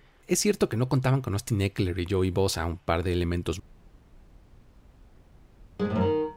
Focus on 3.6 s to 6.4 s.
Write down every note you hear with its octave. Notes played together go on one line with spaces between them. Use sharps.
G#3
B2
A2
F#2
D#3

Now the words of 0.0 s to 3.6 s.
Es cierto que no contaban con Austin Eckler y Joey Bosa, un par de elementos